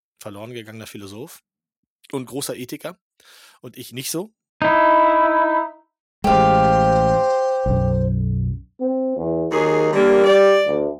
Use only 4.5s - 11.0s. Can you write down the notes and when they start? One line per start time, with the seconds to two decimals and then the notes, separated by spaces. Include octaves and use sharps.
4.62 D#4 E4
6.24 A1 G#3 G4 C5 F5
7.66 B1 F#2
8.81 C4
9.17 E2
9.51 D#2 D#3 F#3 G#4
9.93 D3 E3 G3 A#3
10.24 D5
10.67 D2